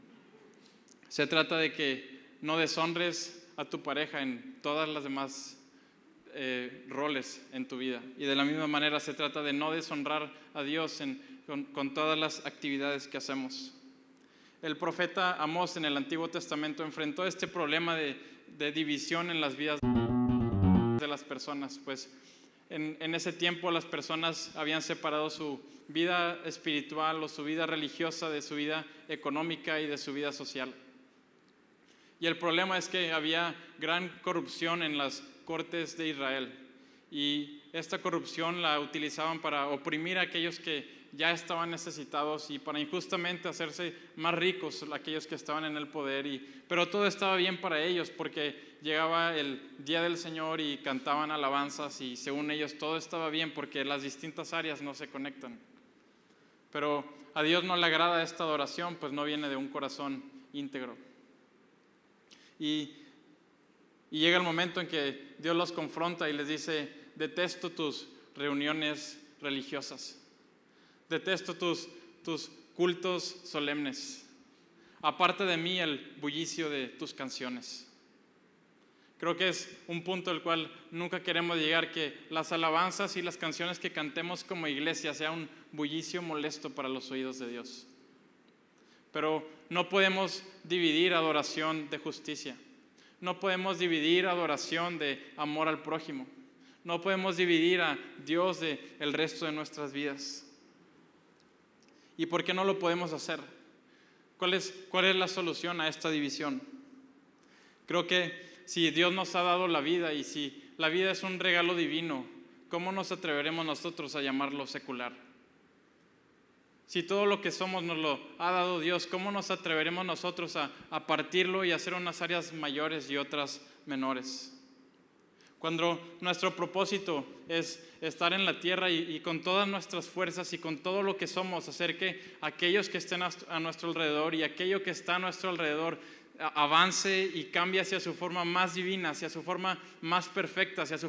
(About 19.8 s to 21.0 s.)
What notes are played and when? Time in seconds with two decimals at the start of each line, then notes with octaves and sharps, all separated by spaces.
19.83 B2
19.95 A#2
20.09 B2
20.29 B2
20.40 A#2
20.52 G2
20.62 F#2
20.75 A#2